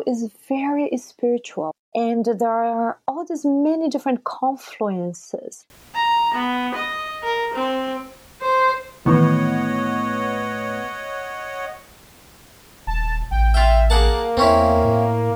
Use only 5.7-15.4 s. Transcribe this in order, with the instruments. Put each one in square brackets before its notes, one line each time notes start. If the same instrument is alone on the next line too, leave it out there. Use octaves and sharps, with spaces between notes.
[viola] A#5
B3
D#5
A#4
C4
C5
[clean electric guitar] A2 [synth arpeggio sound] D#3 E3 [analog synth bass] B3 [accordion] C#5 D#5 F#5
[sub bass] D#1 [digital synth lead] A5
[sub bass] A1 [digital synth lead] G5
[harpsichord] F4 G5 [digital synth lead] E5
[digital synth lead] A#3 [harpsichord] G#4 F#5 A5
[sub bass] E2 [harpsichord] C4 C#4 E4
[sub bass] A2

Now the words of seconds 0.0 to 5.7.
is very spiritual. And there are all these many different confluences.